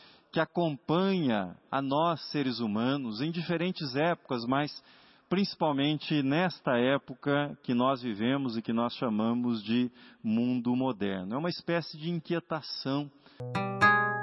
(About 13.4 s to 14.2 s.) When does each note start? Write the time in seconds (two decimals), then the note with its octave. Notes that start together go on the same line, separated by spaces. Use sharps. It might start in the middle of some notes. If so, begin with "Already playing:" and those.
Already playing: B2
13.55 G3
13.81 G#3 G#4